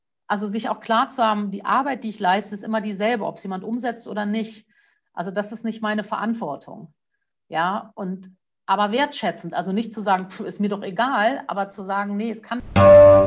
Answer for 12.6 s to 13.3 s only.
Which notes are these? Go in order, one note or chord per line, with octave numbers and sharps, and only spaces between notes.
G2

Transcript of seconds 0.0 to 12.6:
also sich auch klar zu haben, die Arbeit, die ich leiste, ist immer dieselbe, ob es jemand umsetzt oder nicht. Also das ist nicht meine Verantwortung. Ja, und aber wertschätzend. Also nicht zu sagen, pf, ist mir doch egal, aber zu sagen, nee, es kann